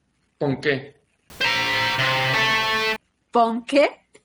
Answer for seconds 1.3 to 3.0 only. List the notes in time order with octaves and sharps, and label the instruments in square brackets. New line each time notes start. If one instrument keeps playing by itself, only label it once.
[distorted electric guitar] C5 A#5
C3
A3 A4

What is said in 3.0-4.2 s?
¿Ponqué?